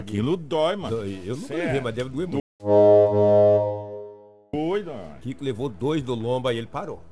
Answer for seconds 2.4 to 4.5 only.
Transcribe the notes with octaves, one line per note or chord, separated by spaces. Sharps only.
G#2
G#2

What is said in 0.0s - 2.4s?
Aquilo de... dói, mano. Eu nunca levei, mas deve doer muito.